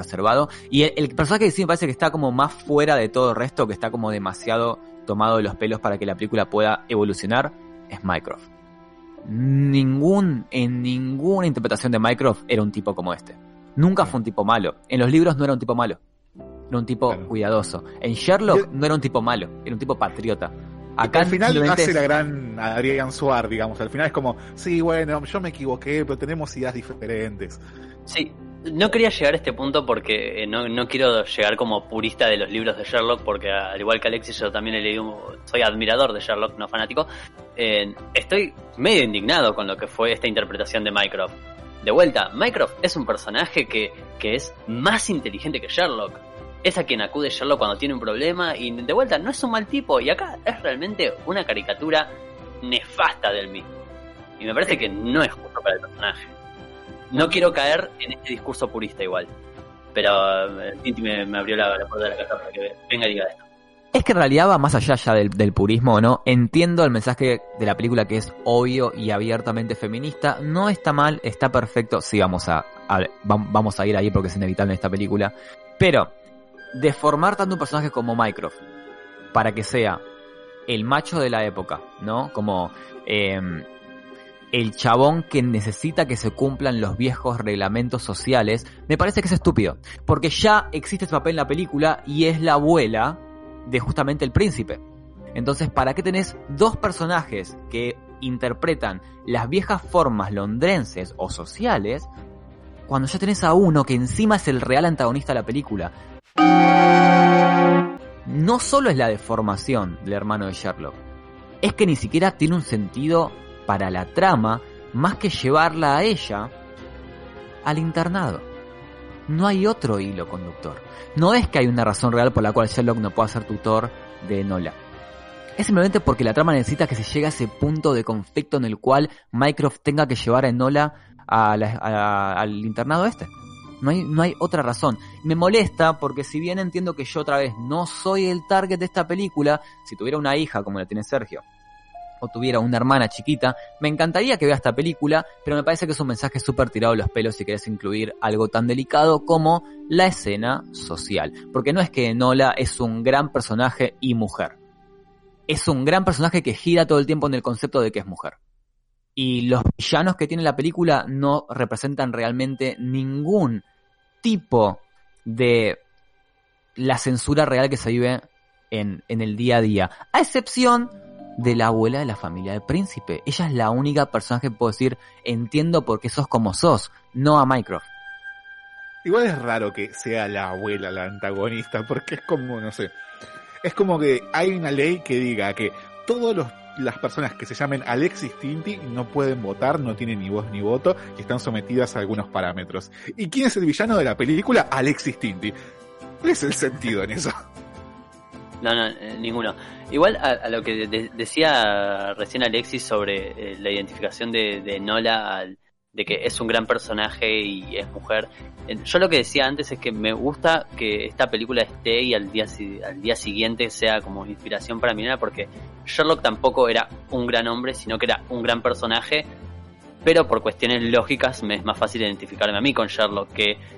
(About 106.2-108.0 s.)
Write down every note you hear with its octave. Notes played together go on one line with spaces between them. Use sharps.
F3 C#4 D#4 F#5 G5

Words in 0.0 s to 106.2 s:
reservado. Y el, el personaje que sí me parece que está como más fuera de todo el resto, que está como demasiado tomado de los pelos para que la película pueda evolucionar, es Mycroft. Ningún, en ninguna interpretación de Mycroft era un tipo como este. Nunca fue un tipo malo. En los libros no era un tipo malo. Era un tipo cuidadoso. En Sherlock no era un tipo malo, era un tipo patriota. Acá al final hace es- la gran Adrián Suar, digamos. Al final es como, sí, bueno, yo me equivoqué, pero tenemos ideas diferentes. Sí, no quería llegar a este punto porque eh, no, no quiero llegar como purista de los libros de Sherlock, porque al igual que Alexis, yo también he leído, soy admirador de Sherlock, no fanático. Eh, estoy medio indignado con lo que fue esta interpretación de Mycroft. De vuelta, Mycroft es un personaje que, que es más inteligente que Sherlock. Es a quien acude Sherlock cuando tiene un problema y de vuelta no es un mal tipo y acá es realmente una caricatura nefasta del mismo. Y me parece que no es justo para el personaje. No quiero caer en este discurso purista igual. Pero eh, Tinti me, abrió la, la puerta de la casa para que venga y diga esto. Es que en realidad va más allá ya del, purismo, ¿no? Entiendo el mensaje de la película que es obvio y abiertamente feminista. No está mal, está perfecto. Sí, vamos a, a- vam- vamos a ir ahí porque es inevitable en esta película. Pero, deformar tanto un personaje como Mycroft para que sea el macho de la época, ¿no? Como eh, el chabón que necesita que se cumplan los viejos reglamentos sociales, me parece que es estúpido. Porque ya existe ese papel en la película y es la abuela de justamente el príncipe. Entonces, ¿para qué tenés dos personajes que interpretan las viejas formas londrenses o sociales cuando ya tenés a uno que encima es el real antagonista de la película?